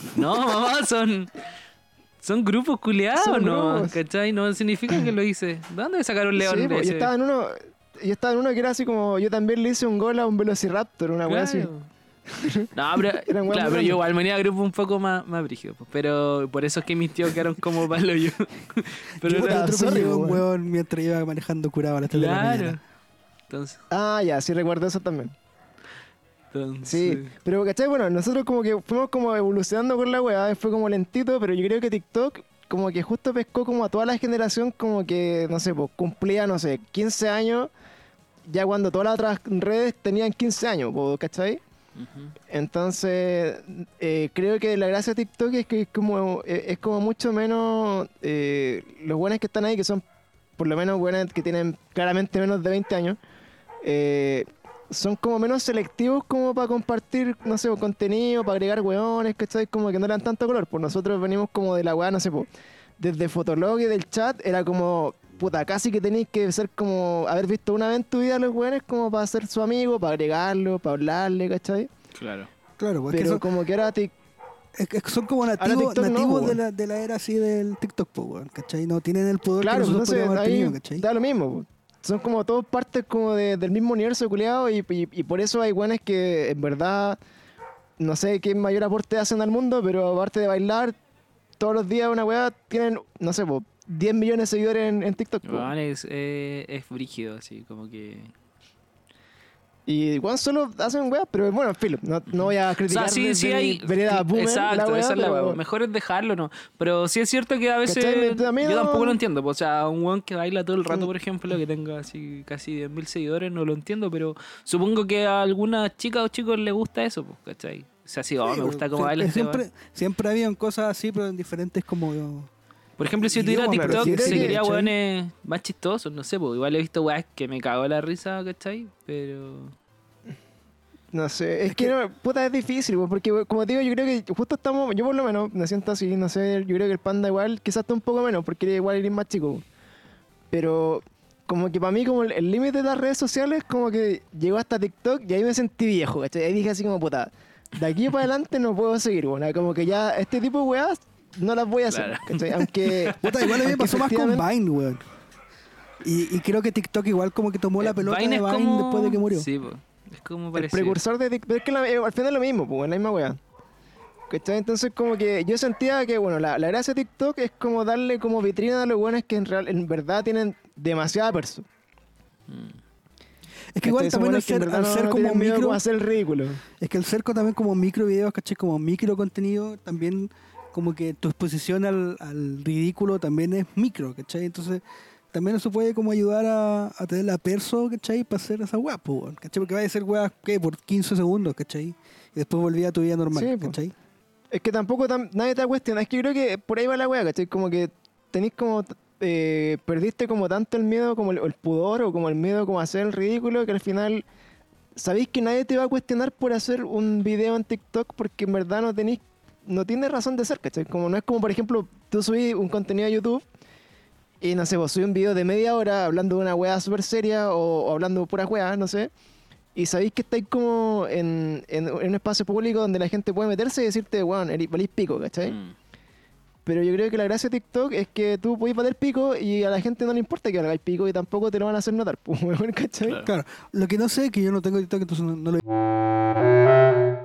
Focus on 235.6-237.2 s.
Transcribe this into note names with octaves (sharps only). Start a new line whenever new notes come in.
A2
A2
B2
C3
B2